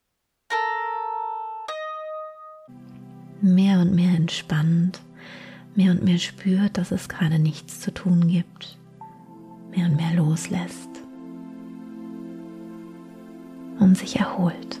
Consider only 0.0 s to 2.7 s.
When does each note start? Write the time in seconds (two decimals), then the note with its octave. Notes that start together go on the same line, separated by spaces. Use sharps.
0.50 A4 A#4 A#5
1.68 D#5